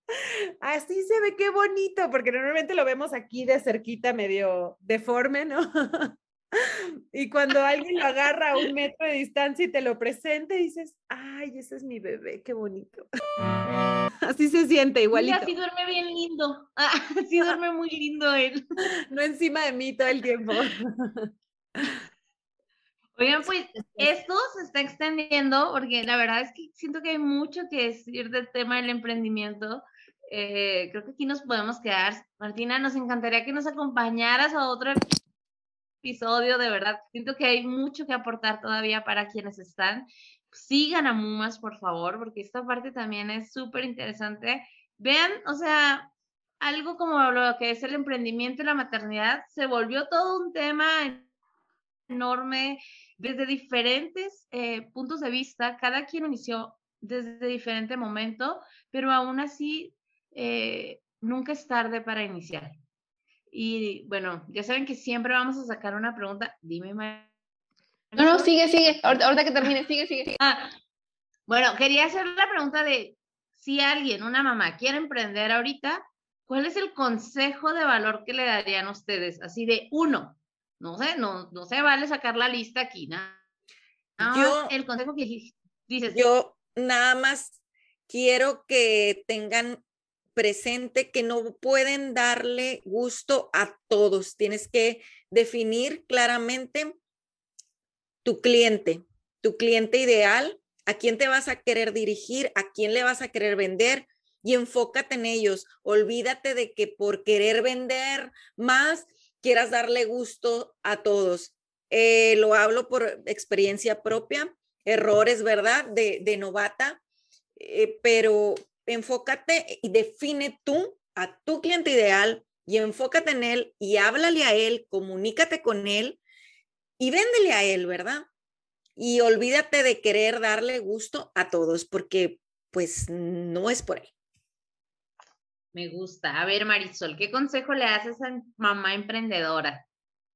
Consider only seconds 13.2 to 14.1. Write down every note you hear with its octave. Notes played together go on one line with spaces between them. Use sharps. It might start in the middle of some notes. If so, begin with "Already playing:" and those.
Already playing: D5
A2 F#3
B2 F#3 D5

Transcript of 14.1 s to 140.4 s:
Así se siente igualito. Y así duerme bien lindo. Así duerme muy lindo él. No encima de mí todo el tiempo. Oigan, pues esto se está extendiendo porque la verdad es que siento que hay mucho que decir del tema del emprendimiento. Eh, creo que aquí nos podemos quedar. Martina, nos encantaría que nos acompañaras a otro episodio, de verdad. Siento que hay mucho que aportar todavía para quienes están. Sigan a Mumas, por favor, porque esta parte también es súper interesante. Vean, o sea, algo como lo que es el emprendimiento y la maternidad se volvió todo un tema enorme desde diferentes eh, puntos de vista. Cada quien inició desde diferente momento, pero aún así eh, nunca es tarde para iniciar. Y bueno, ya saben que siempre vamos a sacar una pregunta. Dime, María. No, no, sigue, sigue. Ahorita, que termine, sigue, sigue, sigue. Ah, bueno, quería hacer la pregunta de si alguien, una mamá, quiere emprender ahorita, ¿cuál es el consejo de valor que le darían ustedes? Así de uno. No sé, no, no se vale sacar la lista aquí, nada. yo, el consejo que dices. Yo nada más quiero que tengan presente que no pueden darle gusto a todos. Tienes que definir claramente tu cliente, tu cliente ideal, a quién te vas a querer dirigir, a quién le vas a querer vender y enfócate en ellos. Olvídate de que por querer vender más quieras darle gusto a todos. Eh, lo hablo por experiencia propia, errores, ¿verdad? De, novata, eh, pero enfócate y define tú a tu cliente ideal y enfócate en él y háblale a él, comunícate con él y véndele a él, ¿verdad? Y olvídate de querer darle gusto a todos porque pues no es por ahí. Me gusta. A ver, Marisol, ¿qué consejo le haces a mamá emprendedora?